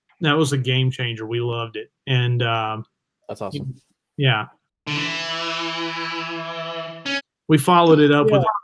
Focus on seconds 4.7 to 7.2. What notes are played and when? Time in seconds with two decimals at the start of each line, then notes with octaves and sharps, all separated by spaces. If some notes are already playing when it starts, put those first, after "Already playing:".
4.87 D3
4.96 E3
7.06 C#4